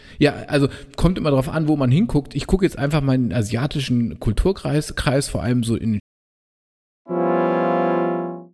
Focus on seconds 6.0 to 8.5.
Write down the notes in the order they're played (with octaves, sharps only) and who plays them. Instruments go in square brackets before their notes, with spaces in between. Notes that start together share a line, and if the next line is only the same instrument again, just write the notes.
[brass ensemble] F3 G3 B3 C#4 E4 F4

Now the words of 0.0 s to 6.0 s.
ja? also kommt immer darauf an, wo man hinguckt. Ich gucke jetzt einfach mal in den asiatischen Kulturkreis, Kreis, vor allem so in den